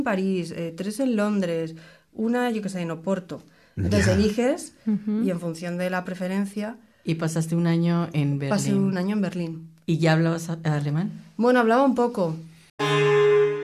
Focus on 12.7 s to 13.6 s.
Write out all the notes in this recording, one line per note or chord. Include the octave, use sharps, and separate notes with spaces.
D3 G#3 G#4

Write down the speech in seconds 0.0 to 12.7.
París, eh, tres en Londres, una, yo qué sé, en Oporto. Entonces Ya. eliges y en función de la preferencia Y pasaste un año en Berlín. pasé un año en Berlín. ¿Y ya hablabas a- alemán? Bueno, hablaba un poco